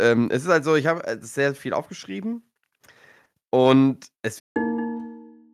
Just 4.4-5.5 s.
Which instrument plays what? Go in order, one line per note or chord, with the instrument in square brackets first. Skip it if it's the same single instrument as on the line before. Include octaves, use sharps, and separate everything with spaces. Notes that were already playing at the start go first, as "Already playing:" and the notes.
[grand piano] A#3 [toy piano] D#4
[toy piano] D#4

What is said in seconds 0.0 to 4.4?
ähm, es ist halt so, ich habe äh, sehr viel aufgeschrieben und es